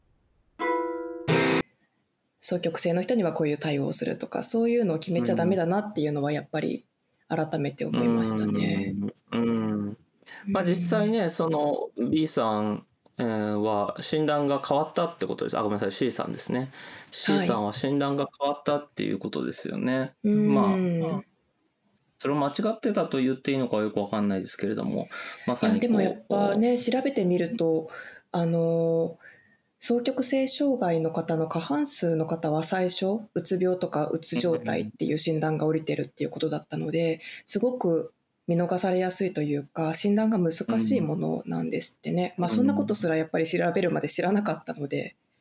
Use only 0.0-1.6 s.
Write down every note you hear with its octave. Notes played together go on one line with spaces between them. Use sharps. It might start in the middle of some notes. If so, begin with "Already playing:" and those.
E4 F4 B4
E3 C4 G4 A#4 E5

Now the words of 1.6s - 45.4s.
双極性の人にはこういう対応をするとか、そういうのを決めちゃダメだなっていうのはやっぱり改めて思いましたね。うん。うん。まあ実際ね、その B さん えーは診断が変わったってことです。あ、ごめんなさい、C さんですね。C さんは診断が変わったっていうことですよね。うんまあ、それを間違ってたと言っていいのかはよくわかんないですけれども、まさにでもやっぱね、調べてみると、あの、双極性障害の方の過半数の方は最初、うつ病とかうつ状態っていう診断が下りてるっていうことだったので、すごく見逃されやすいというか、診断が難しいものなんですってね。まあそんなことすらやっぱり調べるまで知らなかったので、